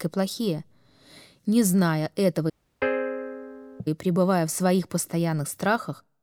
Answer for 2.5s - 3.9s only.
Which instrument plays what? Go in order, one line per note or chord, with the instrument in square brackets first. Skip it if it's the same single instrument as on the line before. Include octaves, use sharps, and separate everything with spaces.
[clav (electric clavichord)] C4 G#4 C5 D5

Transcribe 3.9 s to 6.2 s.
и пребывая в своих постоянных страхах,